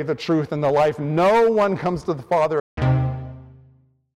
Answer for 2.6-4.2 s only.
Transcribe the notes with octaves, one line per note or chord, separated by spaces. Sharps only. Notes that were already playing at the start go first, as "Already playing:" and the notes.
D#2 C3